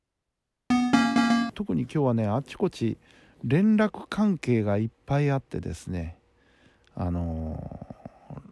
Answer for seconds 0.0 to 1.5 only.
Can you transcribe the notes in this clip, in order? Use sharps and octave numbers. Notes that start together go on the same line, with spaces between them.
B3
A#3 C#4
A#3 C#4
A#3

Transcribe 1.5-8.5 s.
特に今日はねあちこち連絡関係がいっぱいあってですねあのー